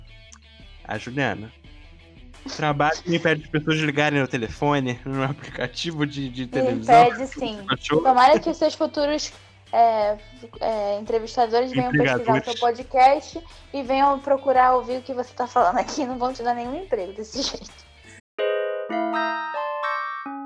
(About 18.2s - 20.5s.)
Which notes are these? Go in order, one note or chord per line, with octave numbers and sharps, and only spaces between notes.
G#4 B4 C5 D#5
A3 E4 E5 F5
A#5 D#6 E6 G6 A#6
D5 A5 C6
C#6 D6 E6 G6 A#6 C#7
C#4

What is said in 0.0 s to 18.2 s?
Ah, Juliana. Trabalho me impede as pessoas de ligarem no telefone, no aplicativo de, de televisão. Impede sim. Tomara que os seus futuros é, é, entrevistadores venham pesquisar o seu podcast e venham procurar ouvir o que você tá falando aqui. Não vão te dar nenhum emprego desse jeito.